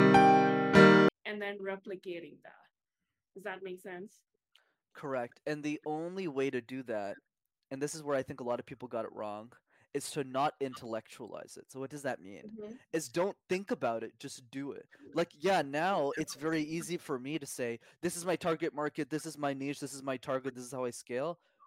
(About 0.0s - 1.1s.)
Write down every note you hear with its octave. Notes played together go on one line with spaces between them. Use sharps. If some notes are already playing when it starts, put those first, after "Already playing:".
Already playing: C3 D#3 G3
G5
D#3 G3 A#3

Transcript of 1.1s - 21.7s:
and then replicating that. Does that make sense? Correct. And the only way to do that, and this is where I think a lot of people got it wrong, is to not intellectualize it. So what does that mean? Mm-hmm. Is don't think about it, just do it. Like yeah, now it's very easy for me to say this is my target market, this is my niche, this is my target, this is how I scale.